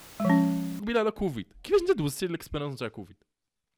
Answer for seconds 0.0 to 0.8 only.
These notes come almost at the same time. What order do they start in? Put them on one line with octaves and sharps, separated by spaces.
G#3 F3 C#4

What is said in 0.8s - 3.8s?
قبيلة على كوفيد. كيفاش انت دوزتي ال expérience تاع كوفيد؟